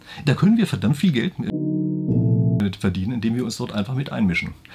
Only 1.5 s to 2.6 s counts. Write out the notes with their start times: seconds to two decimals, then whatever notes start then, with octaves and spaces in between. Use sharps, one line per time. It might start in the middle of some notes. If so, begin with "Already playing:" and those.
Already playing: D3 F#3 B3 D#4
2.08 C2 A#2 F3 A3 C4